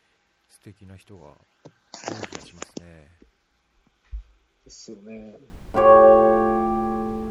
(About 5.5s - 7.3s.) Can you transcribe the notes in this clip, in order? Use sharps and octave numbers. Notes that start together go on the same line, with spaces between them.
A2 F4 G4 C#5